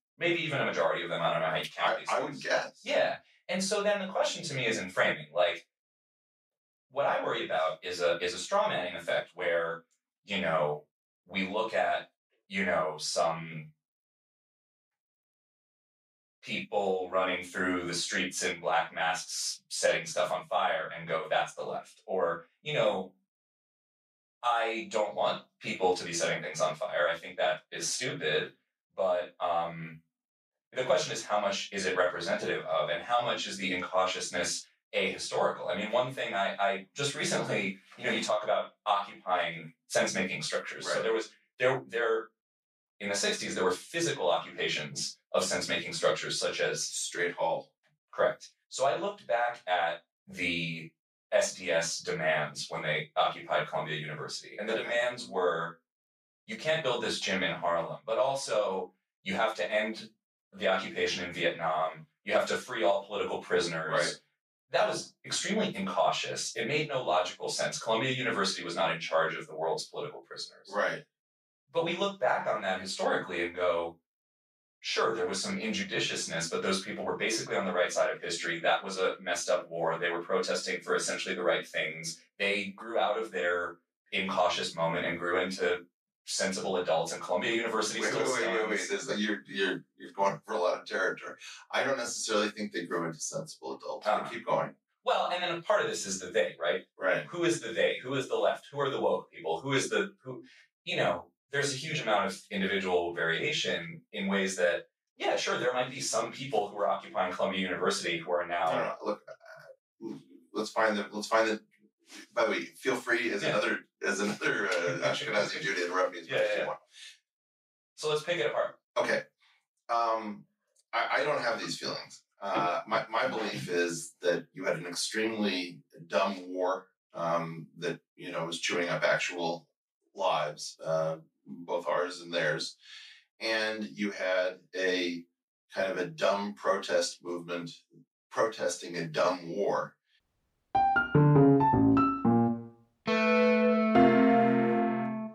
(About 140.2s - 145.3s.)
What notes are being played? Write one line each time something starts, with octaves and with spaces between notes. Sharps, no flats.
G5
F6
D3
C#3
A5
A1
E6
A#2
A3 B4
C3 F4 A#4